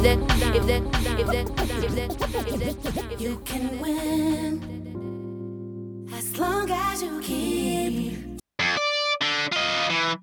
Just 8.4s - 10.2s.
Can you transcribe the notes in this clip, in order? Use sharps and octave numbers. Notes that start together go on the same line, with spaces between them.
F2
D5
D3
F4 D#5
E3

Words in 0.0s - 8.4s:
that, if that, if that, if that, if that, if that, You can win as long as you keep